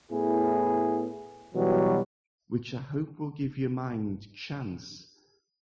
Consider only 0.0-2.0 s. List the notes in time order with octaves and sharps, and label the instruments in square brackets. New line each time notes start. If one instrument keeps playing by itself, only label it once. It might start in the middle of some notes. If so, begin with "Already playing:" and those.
[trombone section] A2 B3 E4 G#4
B2 E3 F#3 G3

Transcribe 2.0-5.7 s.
which I hope will give your mind chance